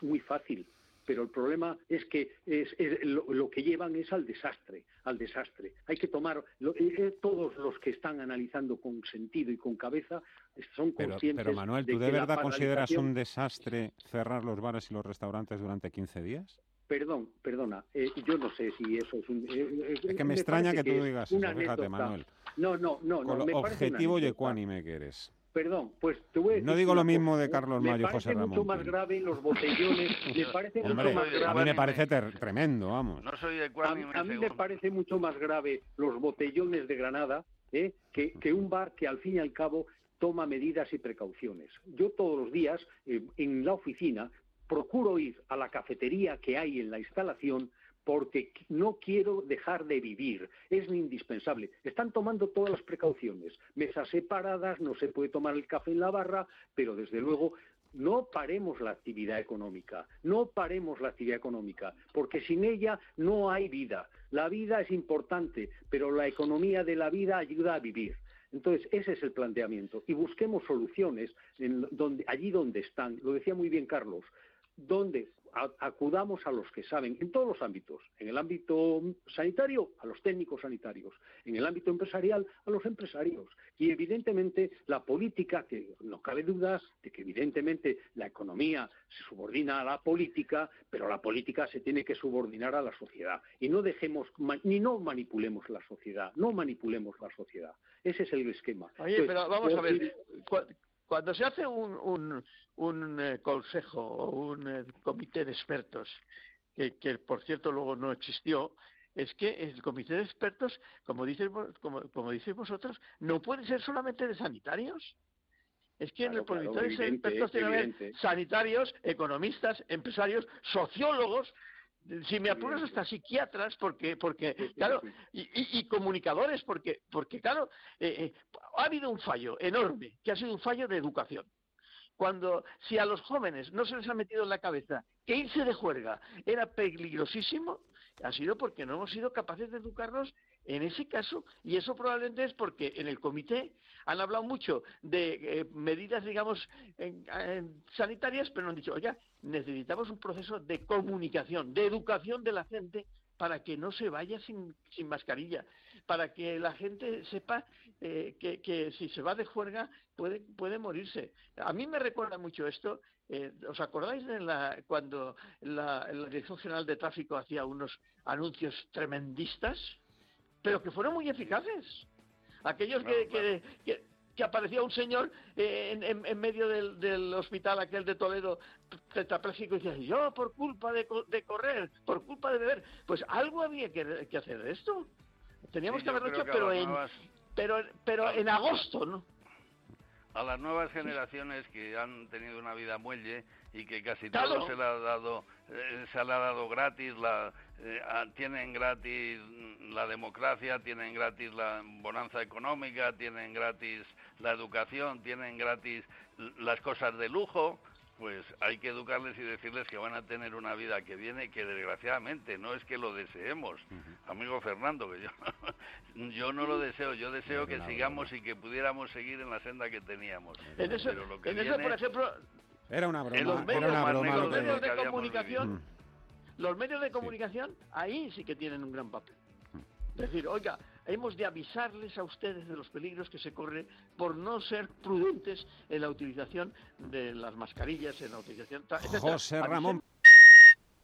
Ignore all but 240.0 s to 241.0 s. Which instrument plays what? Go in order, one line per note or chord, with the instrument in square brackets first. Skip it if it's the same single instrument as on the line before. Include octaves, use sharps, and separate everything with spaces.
[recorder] A#6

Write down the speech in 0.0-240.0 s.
muy fácil, pero el problema es que es, lo, que llevan es al desastre, al desastre. Hay que tomar, eh, eh, todos los que están analizando con sentido y con cabeza son conscientes. Pero, Manuel, ¿tú de, verdad consideras un desastre cerrar los bares y los restaurantes durante 15 días? Perdón, perdona, eh, yo no sé si eso es un... es que me, extraña que tú digas eso, fíjate, Manuel. No, no, no. no objetivo y ecuánime que eres. Perdón, pues a decir No digo lo mismo de Carlos Mayo y José Ramón. Me parece mucho más grave los botellones. me parece mucho más grave. A mí me parece tremendo, vamos. No soy ecuánime, a, a mí me parece mucho más grave los botellones de Granada ¿eh? que, que un bar que al fin y al cabo toma medidas y precauciones. Yo todos los días eh, en la oficina procuro ir a la cafetería que hay en la instalación porque no quiero dejar de vivir, es indispensable. Están tomando todas las precauciones, mesas separadas, no se puede tomar el café en la barra, pero desde luego no paremos la actividad económica, no paremos la actividad económica, porque sin ella no hay vida. La vida es importante, pero la economía de la vida ayuda a vivir. Entonces, ese es el planteamiento. Y busquemos soluciones allí donde están. Lo decía muy bien Carlos donde acudamos a los que saben en todos los ámbitos, en el ámbito sanitario a los técnicos sanitarios, en el ámbito empresarial a los empresarios y evidentemente la política, que no cabe duda de que evidentemente la economía se subordina a la política, pero la política se tiene que subordinar a la sociedad y no dejemos ni no manipulemos la sociedad, no manipulemos la sociedad. Ese es el esquema. Oye, pero vamos a ver, cuando se hace un, un, eh, consejo o un eh, comité de expertos, que, por cierto luego no existió, es que el comité de expertos, como dices, como, como vosotros, no puede ser solamente de sanitarios. Es que en el comité de expertos tiene que haber sanitarios, economistas, empresarios, sociólogos, si me apuras hasta psiquiatras porque porque claro y, comunicadores porque porque claro eh, eh, ha habido un fallo enorme que ha sido un fallo de educación. Cuando si a los jóvenes no se les ha metido en la cabeza que irse de juerga era peligrosísimo ha sido porque no hemos sido capaces de educarnos en ese caso, y eso probablemente es porque en el comité han hablado mucho de eh, medidas, digamos, sanitarias, pero no han dicho, oiga, necesitamos un proceso de comunicación, de educación de la gente para que no se vaya sin, mascarilla, para que la gente sepa eh, que, si se va de juerga puede, puede morirse. A mí me recuerda mucho esto. Eh, ¿Os acordáis de la, cuando la Dirección General de Tráfico hacía unos anuncios tremendistas? pero que fueron muy eficaces. Aquellos que, que, aparecía un señor eh, en, medio del, hospital aquel de Toledo tetrapléjico y decía, yo por culpa de, correr, por culpa de beber, pues algo había que, hacer de esto. Teníamos que haberlo hecho, pero, en, pero, pero en agosto, ¿no? a las nuevas generaciones que han tenido una vida muelle y que casi todo se le ha dado eh, se le ha dado gratis la eh, tienen gratis la democracia tienen gratis la bonanza económica tienen gratis la educación tienen gratis las cosas de lujo pues hay que educarles y decirles que van a tener una vida que viene que desgraciadamente no es que lo deseemos, amigo Fernando, que yo, yo no lo deseo, yo deseo que sigamos y que pudiéramos seguir en la senda que teníamos. En eso, por ejemplo, era una broma, los medios, de comunicación, los medios de comunicación ahí sí que tienen un gran papel. Es decir, oiga, hemos de avisarles a ustedes de los peligros que se corren por no ser prudentes en la utilización de las mascarillas, en la utilización... José Ramón